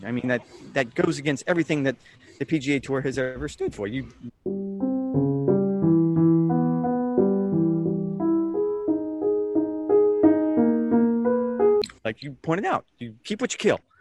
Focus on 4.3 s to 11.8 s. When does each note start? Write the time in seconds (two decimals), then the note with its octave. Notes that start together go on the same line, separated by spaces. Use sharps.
4.46 G3
4.80 C4
5.14 C#3
5.48 G3
5.82 E3
6.16 E3
6.49 B3
6.84 B3
7.17 G3
7.52 E3
7.85 G3
8.20 E4
8.54 G#4
8.88 D#4
9.21 G#4
9.55 D#4
9.89 G#4
10.23 D#4
10.57 A#3
10.91 A#3
11.25 B4
11.59 G#4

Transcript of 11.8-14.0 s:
like you pointed out, you keep what you kill